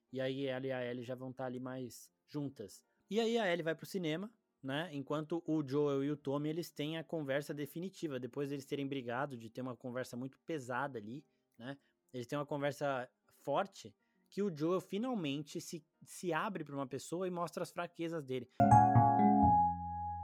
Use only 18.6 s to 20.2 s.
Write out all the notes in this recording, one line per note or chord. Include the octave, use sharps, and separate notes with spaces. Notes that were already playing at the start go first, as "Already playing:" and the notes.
Already playing: A#2 G#3 C#4 F5 F#5
A#2 G#5
A#2
G#3
F2